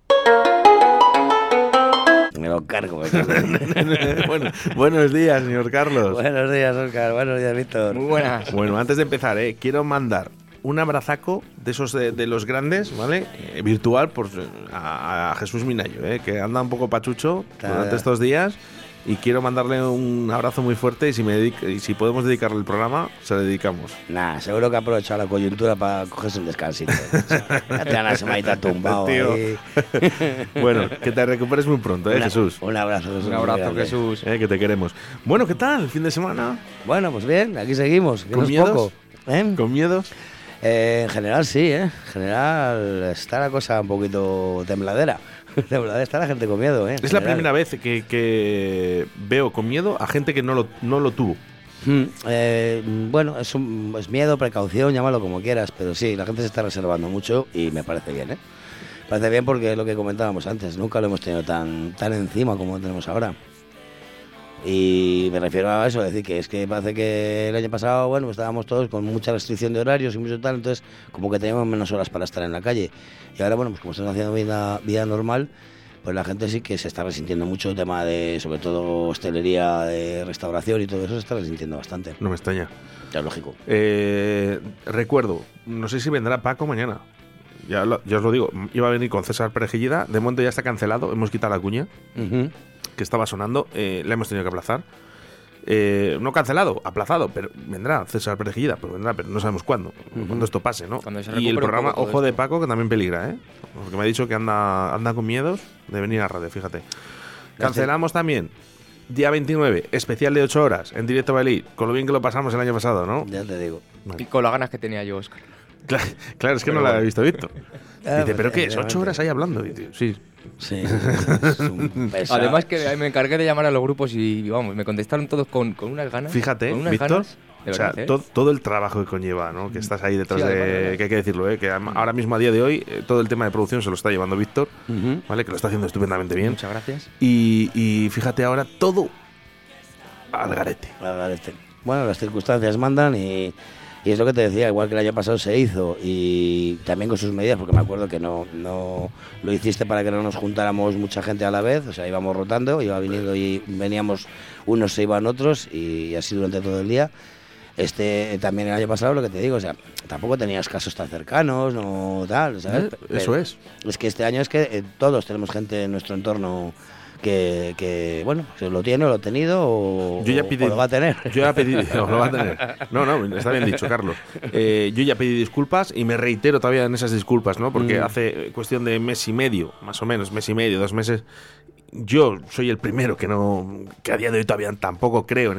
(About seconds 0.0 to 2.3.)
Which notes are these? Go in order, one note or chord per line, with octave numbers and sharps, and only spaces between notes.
C#5
A#3
F4
G#4
B3
B5
C#3
A4
B3
C4
C6
E4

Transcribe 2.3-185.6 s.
Me lo cargo. bueno, buenos días, señor Carlos. Buenos días, Oscar. Buenos días, Víctor. Muy buenas. Bueno, antes de empezar, eh, quiero mandar un abrazaco de esos de, de los grandes, ¿vale? Eh, virtual por, a, a Jesús Minayo, eh, que anda un poco pachucho durante Claro. estos días. Y quiero mandarle un abrazo muy fuerte y si, me dedica- y si podemos dedicarle el programa, se lo dedicamos. Nah, seguro que ha aprovechado la coyuntura para cogerse un descansito. ya te dan la semanita tumbado bueno, que te recuperes muy pronto, ¿eh, Una- Jesús? Un abrazo, Jesús. Un abrazo. Jesús. Eh, que te queremos. Bueno, ¿qué tal? ¿El fin de semana? Bueno, pues bien, aquí seguimos. ¿Con miedos? poco. ¿Eh? ¿Con miedos? Eh, en general sí, ¿eh? En general está la cosa un poquito tembladera. tembladera está la gente con miedo, ¿eh? En Es la primera vez que, que veo con miedo a gente que no lo, no lo tuvo. Mm, eh, bueno, es, un- es miedo, precaución, llámalo como quieras, pero sí, la gente se está reservando mucho y me parece bien, ¿eh? Parece bien porque es lo que comentábamos antes, nunca lo hemos tenido tan, tan encima como lo tenemos ahora. Y me refiero a eso, es decir, que es que parece que el año pasado, bueno, estábamos todos con mucha restricción de horarios y mucho tal, entonces como que teníamos menos horas para estar en la calle. Y ahora, bueno, pues como estamos haciendo vida, vida normal, pues la gente sí que se está resintiendo mucho el tema de, sobre todo, hostelería, de restauración y todo eso se está resintiendo bastante. No me extraña. Ya, lógico. Eh, recuerdo, no sé si vendrá Paco mañana. Ya, lo- ya os lo digo, iba a venir con César Perejillida. De momento ya está cancelado, hemos quitado la cuña Ujú. Que estaba sonando. eh, la hemos tenido que aplazar. Eh, no cancelado, aplazado, pero vendrá César Perejillida, pues vendrá, pero no sabemos cuándo, cuándo esto pase, ¿no? Cuando se y el programa, ojo de. Paco, que también peligra, ¿eh? Porque me ha dicho que anda, anda con miedos de venir a radio, fíjate. Cancelamos también, día 29, especial de 8 horas, en directo Bali, con lo bien que lo pasamos el año pasado, ¿no? Ya te digo. Y con las ganas que tenía yo, Oscar. Claro, claro, es que Pero no la bueno. he visto, Víctor. Ah, Dice, ¿pero pues, qué es? ¿Ocho evidentemente. horas ahí hablando? Y, tío, sí. Sí. es un pesado. Además que me encargué de llamar a los grupos y vamos, me contestaron todos con, con unas ganas. Fíjate, con unas Víctor, todo el trabajo que conlleva, ¿no? Que estás ahí detrás Sí, de... además. Que hay que decirlo, ¿eh? Que ahora mismo a día de hoy eh, todo el tema de producción se lo está llevando Víctor. ¿vale? Que lo está haciendo estupendamente bien. Muchas gracias. Y, y fíjate ahora todo al garete. Al garete. Bueno, las circunstancias mandan y, y es lo que te decía, igual que el año pasado se hizo y también con sus medidas, porque me acuerdo que no, no lo hiciste para que no nos juntáramos mucha gente a la vez, o sea, íbamos rotando, iba viniendo y veníamos unos, se iban otros y así durante todo el día. Este también el año pasado lo que te digo, o sea, tampoco tenías casos tan cercanos, no tal, ¿sabes? Eso es. Es que este año es que eh, todos tenemos gente en nuestro entorno que, que, bueno, que lo tiene o lo ha tenido o, Yo ya o lo va a tener. Yo ya pedí, o lo va a tener. No, no, está bien dicho, Carlos. Eh, yo ya pedí disculpas y me reitero todavía en esas disculpas, ¿no? Porque Mm. hace cuestión de mes y medio, más o menos, mes y medio, dos meses. Yo soy el primero que no, que a día de hoy todavía tampoco creo en